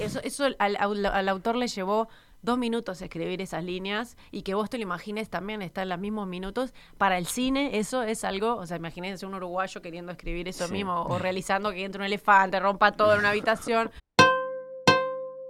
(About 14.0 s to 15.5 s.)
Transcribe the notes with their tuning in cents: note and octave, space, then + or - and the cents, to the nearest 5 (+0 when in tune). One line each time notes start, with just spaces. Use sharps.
C5 -10
C5 -5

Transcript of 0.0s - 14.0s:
Eso, eso al, al- al autor le llevó dos minutos escribir esas líneas y que vos te lo imagines también está en los mismos minutos. Para el cine eso es algo, o sea, imagínense un uruguayo queriendo escribir eso Sí. mismo o realizando que entre un elefante, rompa todo en una habitación.